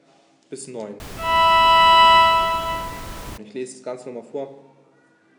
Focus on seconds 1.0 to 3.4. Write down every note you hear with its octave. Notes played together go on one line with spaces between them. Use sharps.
E5 B5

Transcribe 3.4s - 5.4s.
Ich lese das Ganze nochmal vor.